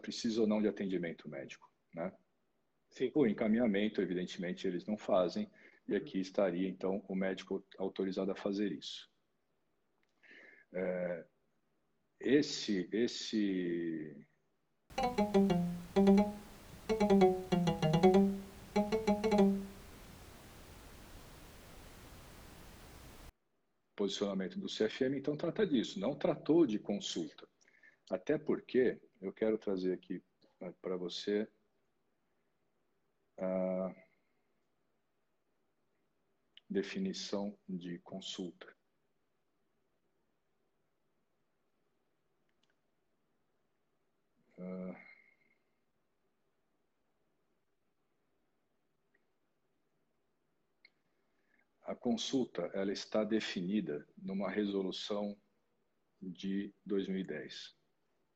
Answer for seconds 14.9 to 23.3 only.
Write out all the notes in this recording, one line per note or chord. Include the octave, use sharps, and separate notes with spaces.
C4
B3
G#3
G3
F3
G3
G3
G#3
A3
G#3
G3
F#3
F3
E3
D#3
E3
F#3
G3
G#3
A3
G#3
A3
G#3
G3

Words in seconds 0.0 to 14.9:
precisa ou não de atendimento médico, né? Sim. O encaminhamento, evidentemente, eles não fazem, e uhum. aqui estaria, então, o médico autorizado a fazer isso. É, esse, esse